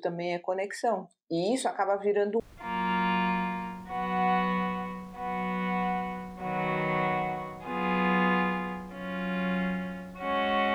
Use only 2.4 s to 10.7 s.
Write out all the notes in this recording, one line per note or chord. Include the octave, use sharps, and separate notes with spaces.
F#3 A#3 F4
F#3 B3 F#4
F#3 B3 F#4
D#3 F#3 B3 F#4
F#3 B3 F4 G#4
F#3 C#4 F4
G#3 C#4 F#4